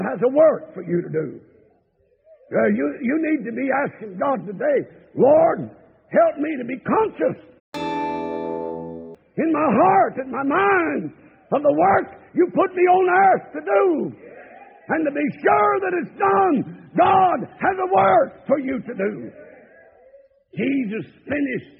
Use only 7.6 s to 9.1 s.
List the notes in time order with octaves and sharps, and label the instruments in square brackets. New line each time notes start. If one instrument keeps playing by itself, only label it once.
[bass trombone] E2 [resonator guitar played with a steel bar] D4